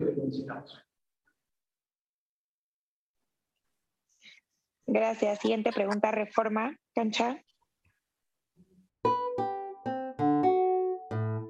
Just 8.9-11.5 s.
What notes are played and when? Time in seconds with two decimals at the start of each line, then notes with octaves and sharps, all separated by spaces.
9.05 B4
9.38 G4
9.86 C4
10.19 D3
10.43 F#4
11.11 A2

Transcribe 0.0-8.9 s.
que necesitamos. Gracias. Siguiente pregunta, Reforma, Cancha.